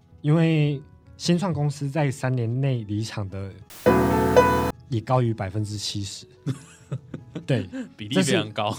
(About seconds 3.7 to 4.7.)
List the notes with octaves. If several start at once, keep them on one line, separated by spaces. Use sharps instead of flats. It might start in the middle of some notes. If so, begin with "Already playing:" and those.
E1 E2 C#3 F#3 A3 B4
A4
B4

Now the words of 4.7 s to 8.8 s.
也高于百分之七十。对比例非常高。